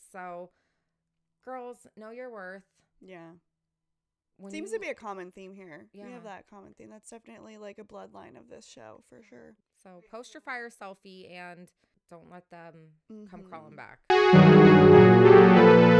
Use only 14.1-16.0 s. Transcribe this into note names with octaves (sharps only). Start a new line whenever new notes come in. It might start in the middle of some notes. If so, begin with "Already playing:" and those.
Already playing: F#4 G#4
G2 D#3 F#3
F#4 G#4
A#2 F#3 F#4 G#4
G4 A4
A#2 F3 A4 B4